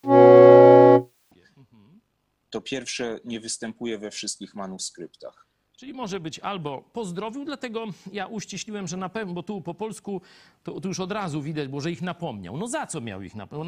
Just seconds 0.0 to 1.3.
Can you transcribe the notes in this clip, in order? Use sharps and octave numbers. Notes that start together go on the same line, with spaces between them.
B2 C#4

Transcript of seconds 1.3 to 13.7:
Drugie. Mhm. To pierwsze nie występuje we wszystkich manuskryptach. Czyli może być albo pozdrowił, dlatego ja uściśliłem, że na pewno, bo tu po polsku to, to, już od razu widać, bo że ich napomniał. No za co miał ich napomnieć?